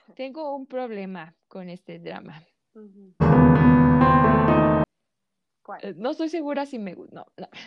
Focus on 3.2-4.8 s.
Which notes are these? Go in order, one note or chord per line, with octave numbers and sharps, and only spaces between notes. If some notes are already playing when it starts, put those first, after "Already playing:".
Already playing: E1 D#2 C#3 E3 A#3
B3
B3
C4
A3
D#4